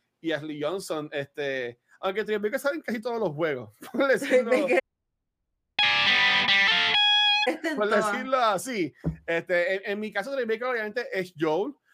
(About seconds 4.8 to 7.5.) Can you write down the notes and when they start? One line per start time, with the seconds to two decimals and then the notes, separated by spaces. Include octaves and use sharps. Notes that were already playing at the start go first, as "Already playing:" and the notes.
5.79 D5 G#5
6.06 G3 B3
6.48 G3
6.68 A4 F5
6.94 G#5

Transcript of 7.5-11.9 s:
por decirlo así. Este, en, en mi caso, Troy Baker obviamente es Joel,